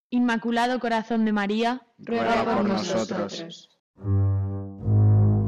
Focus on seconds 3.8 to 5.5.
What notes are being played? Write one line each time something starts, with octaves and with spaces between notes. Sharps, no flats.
G2
G#1